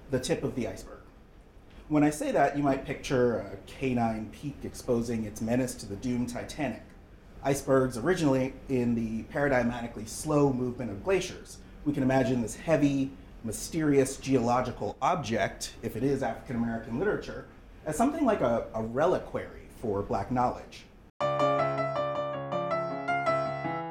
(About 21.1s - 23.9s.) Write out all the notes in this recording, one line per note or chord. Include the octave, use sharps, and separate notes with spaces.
C#2 D5
C#3 D5
C#2 E5
C#2 E5
C#2 D5
C#2 D5
C#2 C#5
F3 D5
C#2 E5
C#3
C#2 F5
C#2 E5
C#2
E3